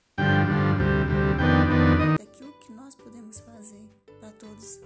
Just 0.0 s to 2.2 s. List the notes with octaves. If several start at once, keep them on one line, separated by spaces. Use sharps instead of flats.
G2 D3 F3 G5
G2 D3 F3
D2 C3 G3
D2 C3 G3
F2 D#3 B3 D4 G5
F2 D#3 B3 D4
D#3 D#5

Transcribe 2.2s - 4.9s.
daquilo que nós podemos fazer para todos